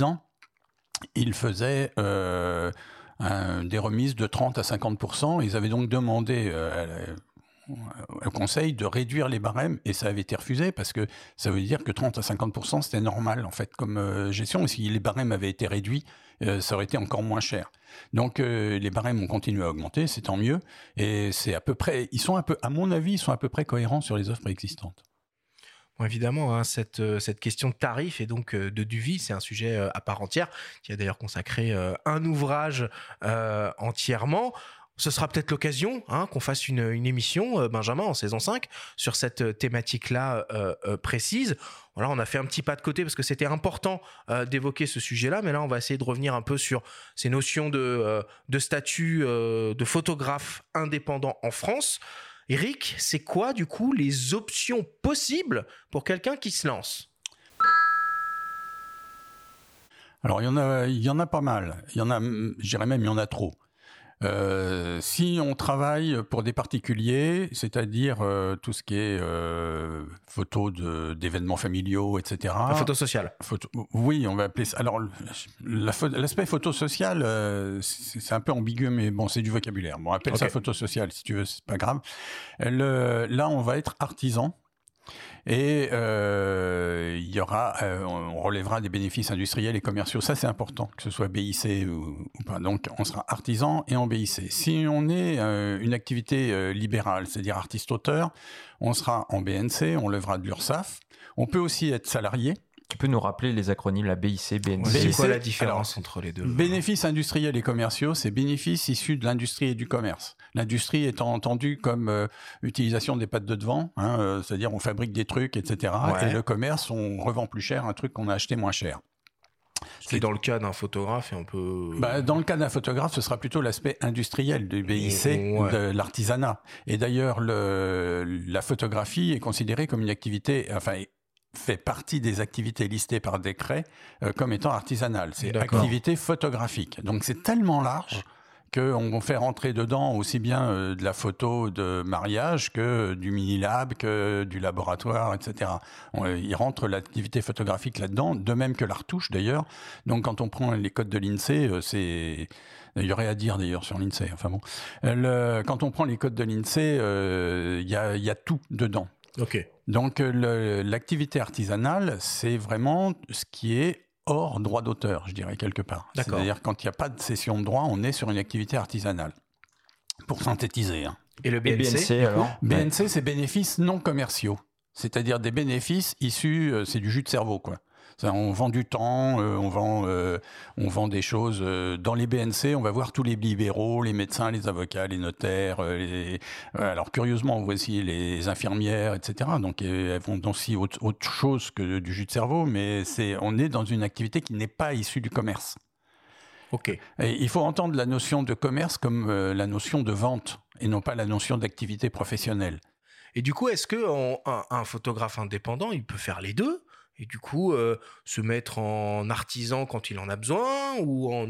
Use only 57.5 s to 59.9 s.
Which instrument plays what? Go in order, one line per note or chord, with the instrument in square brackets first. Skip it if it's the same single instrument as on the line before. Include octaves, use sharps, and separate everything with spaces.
[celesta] E6 G#6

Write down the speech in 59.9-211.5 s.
Alors il y en a, il y en a pas mal. Il y en a, je dirais même, il y en a trop. Euh, si on travaille pour des particuliers, c'est-à-dire euh, tout ce qui est euh, photos d'événements familiaux, etc. La photo sociale. Photo, oui, on va appeler ça. Alors, l'aspect photo social, euh, c'est un peu ambigu, mais bon, c'est du vocabulaire. Bon, appelle ça photo sociale si tu veux, c'est pas grave. Le, là, on va être artisan. Et euh, euh, on relèvera des bénéfices industriels et commerciaux. Ça, c'est important, que ce soit BIC ou, pas. Donc, on sera artisan et en BIC. Si on est euh, une activité libérale, c'est-à-dire artiste-auteur, on sera en BNC, on lèvera de l'URSSAF. On peut aussi être salarié. Tu peux nous rappeler les acronymes, la BIC, BNC C'est quoi la différence entre les deux? Bénéfices industriels et commerciaux, c'est bénéfices issus de l'industrie et du commerce. L'industrie étant entendue comme euh, utilisation des pattes de devant, hein, euh, c'est-à-dire on fabrique des trucs, etc. Et le commerce, on revend plus cher un truc qu'on a acheté moins cher. C'est dans le cas d'un photographe et on peut. Bah, dans le cas d'un photographe, ce sera plutôt l'aspect industriel du BIC, de l'artisanat. Et d'ailleurs, la photographie est considérée comme une activité, enfin, fait partie des activités listées par décret euh, comme étant artisanales. C'est activité photographique. Donc c'est tellement large qu'on fait rentrer dedans aussi bien euh, de la photo de mariage que du mini-lab, que du laboratoire, etc. il rentre l'activité photographique là-dedans, de même que la retouche d'ailleurs. Donc quand on prend les codes de l'INSEE, euh, c'est... Il y aurait à dire d'ailleurs sur l'INSEE. Enfin bon, quand on prend les codes de l'INSEE, il y, a, y a tout dedans. Ok. Donc l'activité artisanale, c'est vraiment ce qui est hors droit d'auteur, je dirais quelque part. C'est-à-dire quand il n'y a pas de cession de droit, on est sur une activité artisanale. Pour synthétiser. Hein. Et le BNC, alors BNC, c'est bénéfices non commerciaux. C'est-à-dire des bénéfices issus, euh, c'est du jus de cerveau, quoi on vend du temps, euh, on vend, euh, on vend des choses. Euh, dans les BNC, on va voir tous les libéraux, les médecins, les avocats, les notaires. Les... alors curieusement, on voit aussi les infirmières, etc. Donc elles vont aussi autre, autre chose que du jus de cerveau, mais c'est, on est dans une activité qui n'est pas issue du commerce. Ok. Et il faut entendre la notion de commerce comme la notion de vente et non pas la notion d'activité professionnelle. Et du coup, est-ce que un, photographe indépendant, il peut faire les deux? Et du coup euh, se mettre en artisan quand il en a besoin ou en